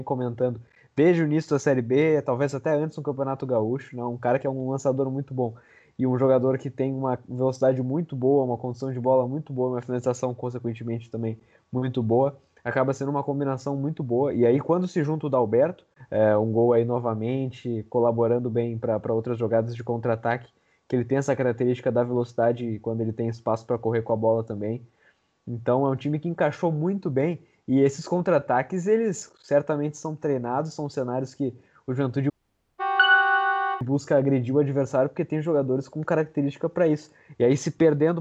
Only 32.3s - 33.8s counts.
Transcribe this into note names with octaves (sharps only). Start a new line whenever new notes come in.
F#4 G4 F#5
F#6